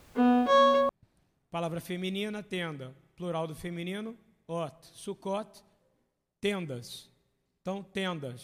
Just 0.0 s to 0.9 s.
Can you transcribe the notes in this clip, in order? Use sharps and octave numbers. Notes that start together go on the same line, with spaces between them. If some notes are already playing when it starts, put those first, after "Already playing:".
B3
C#5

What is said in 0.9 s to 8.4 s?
Palavra feminina, tenda. Plural do feminino, ot. Sukkot, tendas. Então, tendas.